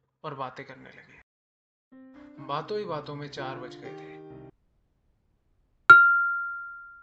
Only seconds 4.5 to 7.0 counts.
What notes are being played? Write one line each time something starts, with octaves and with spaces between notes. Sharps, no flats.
F6